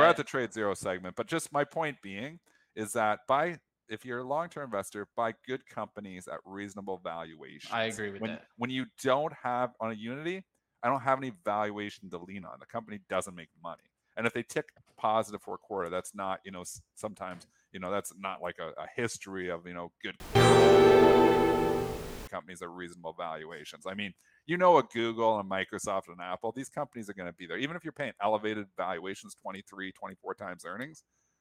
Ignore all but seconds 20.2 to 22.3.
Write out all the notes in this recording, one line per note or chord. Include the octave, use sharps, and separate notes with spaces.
E2 A#2 B3 E4 G4 A4